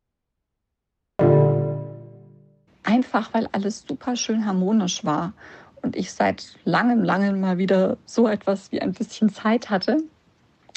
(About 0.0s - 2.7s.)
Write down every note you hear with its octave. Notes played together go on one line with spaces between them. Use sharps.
A#2 D3 G3